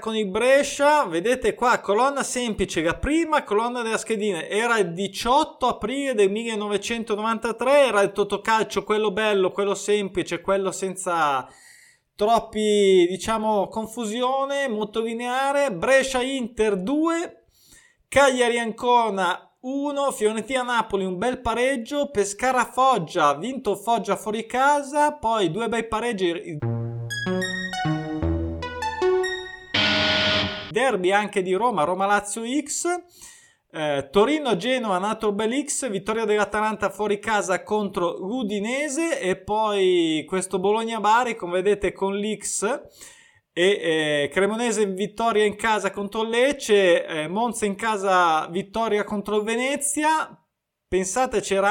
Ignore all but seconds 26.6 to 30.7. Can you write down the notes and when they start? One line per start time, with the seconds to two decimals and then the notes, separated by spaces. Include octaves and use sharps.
26.62 A#2
27.10 G#6
27.26 F#3
27.42 A#6
27.73 F#5
27.85 D#3
28.22 E2
28.62 B4
28.82 A5
29.02 F#4
29.23 A#6
29.75 G2 G#3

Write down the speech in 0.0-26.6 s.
con il Brescia. Vedete qua, colonna semplice, la prima colonna della schedina era il 18 aprile del 1993, era il Totocalcio, quello bello, quello semplice, quello senza troppi, diciamo, confusione, molto lineare. Brescia-Inter 2, Cagliari-Ancona 1, Fiorentina-Napoli un bel pareggio, Pescara-Foggia, vinto Foggia fuori casa, poi due bei pareggi, il